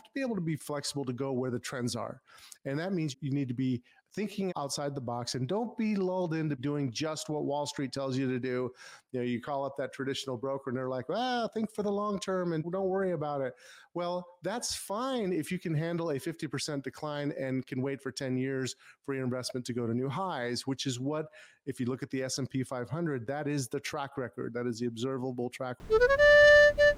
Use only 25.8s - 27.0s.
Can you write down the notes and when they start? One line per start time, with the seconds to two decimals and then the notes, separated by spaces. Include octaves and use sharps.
25.90 A4
25.99 B4
26.08 C#5
26.18 D5
26.78 D5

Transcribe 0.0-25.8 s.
to be able to be flexible to go where the trends are. And that means you need to be thinking outside the box and don't be lulled into doing just what Wall Street tells you to do. You know, you call up that traditional broker and they're like, well, think for the long term and don't worry about it. Well, that's fine if you can handle a 50% decline and can wait for 10 years for your investment to go to new highs, which is what, if you look at the S&P 500, that is the track record. That is the observable track